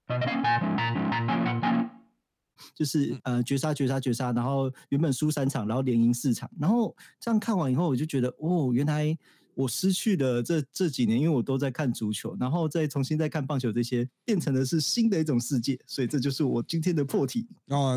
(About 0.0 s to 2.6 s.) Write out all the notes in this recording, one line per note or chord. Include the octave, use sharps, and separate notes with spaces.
B2 D#5
D#5
A#3 C#4 F5
A#2 G#5
F3 G#3 C#4
A#2 A#5
F3 G#3 C#4
A#2 A#5
F3 A#3 C#4 G#5
A#2 F#5
F3 A#3 C#4 G#5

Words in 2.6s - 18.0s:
就是呃绝杀绝杀绝杀，然后原本输三场，然后连赢四场，然后这样看完以后，我就觉得哦，原来。我失去了这这几年，因为我都在看足球，然后再重新再看棒球，这些变成的是新的一种世界，所以这就是我今天的破题啊。